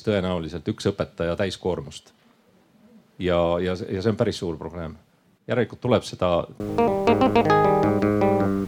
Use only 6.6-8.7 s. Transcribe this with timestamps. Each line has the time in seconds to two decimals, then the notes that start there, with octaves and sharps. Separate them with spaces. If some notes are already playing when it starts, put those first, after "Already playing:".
Already playing: G#2
6.69 D#3
6.78 A#3
6.88 G3
7.07 G#2 A#3
7.21 C4
7.26 G#2
7.36 A#3
7.45 D#3 G#4
7.64 G3
7.83 G#2
8.02 G#2
8.21 G3
8.40 G2